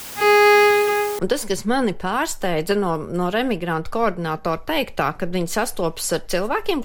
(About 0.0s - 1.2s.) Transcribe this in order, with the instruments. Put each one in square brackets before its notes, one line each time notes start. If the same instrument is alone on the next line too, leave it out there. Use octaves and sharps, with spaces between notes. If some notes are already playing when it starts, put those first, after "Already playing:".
[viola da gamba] G#4